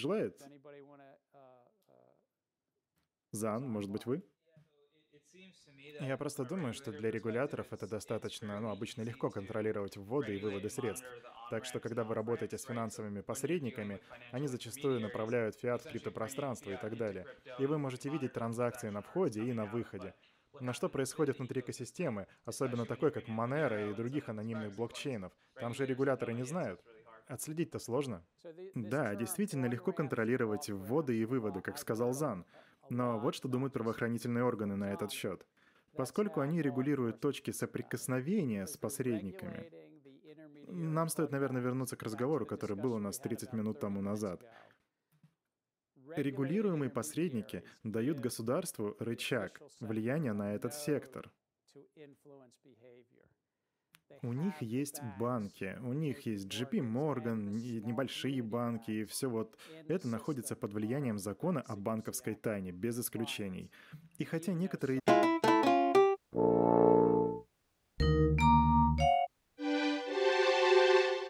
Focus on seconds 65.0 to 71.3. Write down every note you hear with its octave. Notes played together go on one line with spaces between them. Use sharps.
G#3 E4 F4
E4
A3 E4
C#4 F4
G4
A#1 A4
D2 D#3 D#4 A#4
A#3 A#5 D6
C#5 F5 F#5
D4 B4 G5
F#4 G4 C5 A5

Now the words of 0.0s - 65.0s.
желает? Зан, может быть, вы? Я просто думаю, что для регуляторов это достаточно, ну, обычно легко контролировать вводы и выводы средств. Так что, когда вы работаете с финансовыми посредниками, они зачастую направляют фиат в криптопространство и так далее. И вы можете видеть транзакции на входе и на выходе. Но что происходит внутри экосистемы, особенно такой, как Monero и других анонимных блокчейнов? Там же регуляторы не знают. Отследить-то сложно. Да, действительно легко контролировать вводы и выводы, как сказал Зан. Но вот что думают правоохранительные органы на этот счет. Поскольку они регулируют точки соприкосновения с посредниками, нам стоит, наверное, вернуться к разговору, который был у нас 30 минут тому назад. Регулируемые посредники дают государству рычаг влияния на этот сектор. У них есть банки, у них есть JP Morgan, небольшие банки, и все вот это находится под влиянием закона о банковской тайне, без исключений. И хотя некоторые